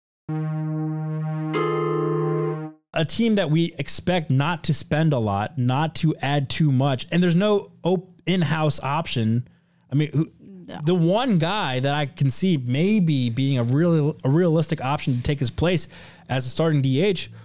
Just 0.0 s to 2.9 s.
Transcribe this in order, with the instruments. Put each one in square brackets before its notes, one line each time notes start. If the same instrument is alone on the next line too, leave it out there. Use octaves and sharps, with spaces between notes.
[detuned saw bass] D#3
[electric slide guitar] F4 G#4 A4